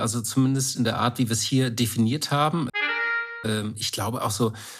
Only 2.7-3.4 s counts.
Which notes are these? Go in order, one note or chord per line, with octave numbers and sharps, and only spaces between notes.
G#4
D4
A#4